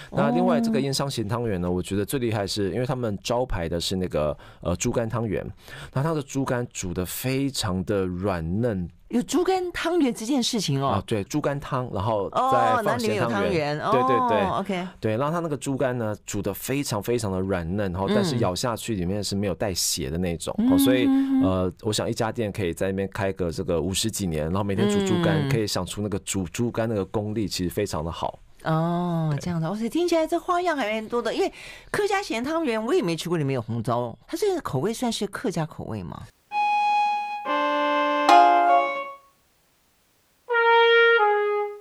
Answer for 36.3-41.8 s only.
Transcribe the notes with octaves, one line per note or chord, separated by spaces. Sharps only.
G#5
D4 C5
F4 G#4 F5
C#5
A#4
G#4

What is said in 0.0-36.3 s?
那另外这个燕山咸汤圆呢，我觉得最厉害是因为他们招牌的是那个呃猪肝汤圆，那它的猪肝煮的非常的软嫩。有猪肝汤圆这件事情哦？啊，对，猪肝汤，然后再放咸汤圆。哦、对对对，OK，对，然后它那个猪肝呢煮的非常非常的软嫩，然后但是咬下去里面是没有带血的那种，嗯、所以 呃，我想一家店可以在那边开个这个五十几年，然后每天煮猪肝，可以想出那个煮猪肝那个功力，其实非常的好。哦，这样的，而且听起来这花样还蛮多的。因为客家咸汤圆我也没吃过，里面有红糟，它这个口味算是客家口味吗？